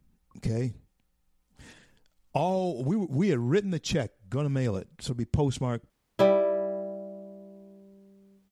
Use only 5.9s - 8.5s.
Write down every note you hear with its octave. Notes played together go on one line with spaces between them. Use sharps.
G3 E4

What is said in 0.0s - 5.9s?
Okay. All we we had written the check, going to mail it, so it'll be postmarked